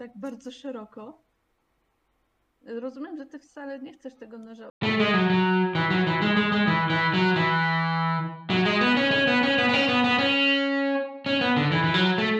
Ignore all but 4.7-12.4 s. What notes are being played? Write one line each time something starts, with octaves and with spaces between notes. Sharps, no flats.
A3
G#3
F#3
F#3
E3
F#3
E3
G#3
G#3
G#3
E3
E3
F#3
E3
F#3
G#3
B3
C#4
C#4
B3
C#4
B3
B3
C#4
B3
B3
C#4
C#4
B3
D3
E3
E3
F#3
A3